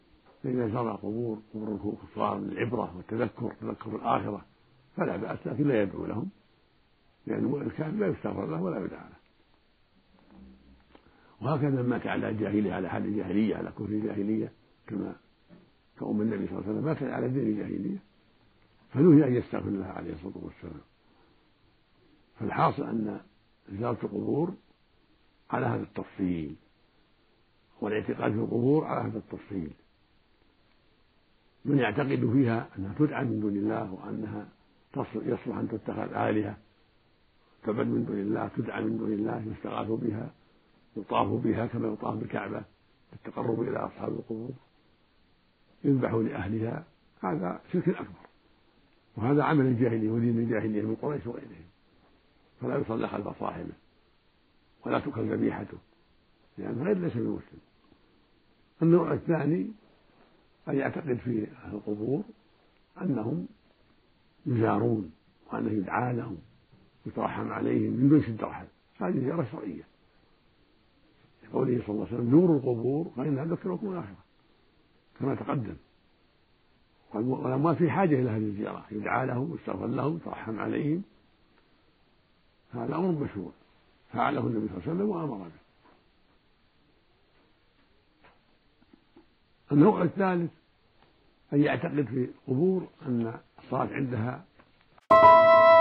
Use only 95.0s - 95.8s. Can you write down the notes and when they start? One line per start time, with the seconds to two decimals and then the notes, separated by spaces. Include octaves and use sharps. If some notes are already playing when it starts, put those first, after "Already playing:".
95.10 E5 C6
95.23 B5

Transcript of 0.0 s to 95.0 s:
فإذا زار قبور قبور الكفار للعبرة والتذكر تذكر الآخرة فلا بأس لكن لا يدعو لهم. لأن الكافر لا يستغفر له ولا يدعى له. وهكذا مات على الجاهلية على حال الجاهلية على كفر الجاهلية كما كأم النبي صلى الله عليه وسلم مات على دين الجاهلية. فنهي أن يستغفر لها عليه الصلاة والسلام. فالحاصل أن زيارة القبور على هذا التفصيل والاعتقاد في القبور على هذا التفصيل. من يعتقد فيها أنها تدعى من دون الله وأنها يصلح أن تتخذ آلهة تعبد من دون الله تدعى من دون الله يستغاث بها يطاف بها كما يطاف بالكعبة للتقرب إلى أصحاب القبور. يذبح لأهلها هذا شرك أكبر. وهذا عمل الجاهلية ودين الجاهلية من قريش وغيرهم. فلا يصلى خلف صاحبه ولا تؤكل ذبيحته لأنه غير ليس بمسلم. النوع الثاني أن يعتقد في أهل القبور أنهم يزارون وأنه يدعى لهم يترحم عليهم من دون شد رحل هذه زيارة شرعية. لقوله صلى الله عليه وسلم زوروا القبور فإنها تذكركم الآخرة. كما تقدم. والأموات في حاجة إلى هذه الزيارة. يدعى لهم ويستغفر لهم يترحم عليهم. هذا أمر مشروع. فعله النبي صلى الله عليه وسلم وأمر به. النوع الثالث أن يعتقد في القبور أن الصلاة عندها